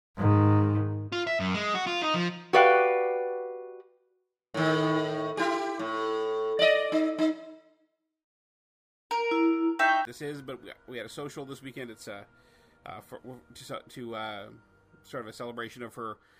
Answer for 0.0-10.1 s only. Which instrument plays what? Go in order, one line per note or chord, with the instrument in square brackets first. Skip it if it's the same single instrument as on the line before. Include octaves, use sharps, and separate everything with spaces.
[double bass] G#2 D#3
[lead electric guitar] F4
E5
F#2
G#3
F#4
F4
D#4
F3
[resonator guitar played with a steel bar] F#4 G4 B4 D5 F5 G5
[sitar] A2 D#3
E4 G4
A2
D5 D#5
D#4
D#4
[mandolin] A#4
[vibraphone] E4
[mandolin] D#4 E5 G5 [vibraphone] C#6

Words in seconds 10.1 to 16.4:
this is, but we, we had a social this weekend. It's a uh, for, to, to uh, sort of a celebration of her